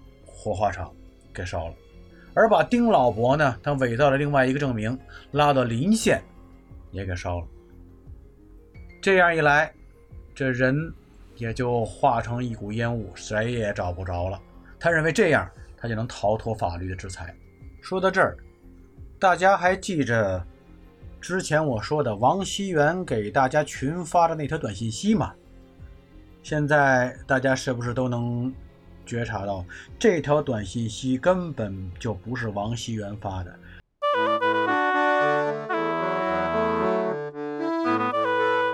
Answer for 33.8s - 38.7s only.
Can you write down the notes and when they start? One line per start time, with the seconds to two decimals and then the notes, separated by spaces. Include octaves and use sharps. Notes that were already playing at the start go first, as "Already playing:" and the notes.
34.03 D5
34.14 A2 B4
34.27 D5
34.40 A2 B4
34.53 B4
34.67 D4 F#4
34.93 D4
35.20 D3
35.47 A3
35.70 F#4
35.73 E2 E4
35.99 F#3
36.26 E2
36.53 A3
36.80 F#3
37.06 D3
37.32 D3
37.59 E4
37.85 A2 B3
37.99 B3
38.12 A2 D5
38.25 B4
38.39 A4